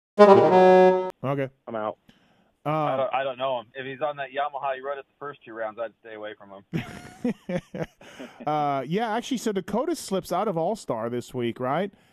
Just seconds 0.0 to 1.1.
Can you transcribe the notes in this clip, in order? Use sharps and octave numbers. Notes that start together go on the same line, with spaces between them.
G#3
G3
A#2
D#3
F#3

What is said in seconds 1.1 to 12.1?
Okay. I'm out. I Uh, don't, I don't know him. If he's on that Yamaha he rode it the first two rounds, I'd stay away from him. uh, yeah, actually, so Dakota slips out of All Star this week, right?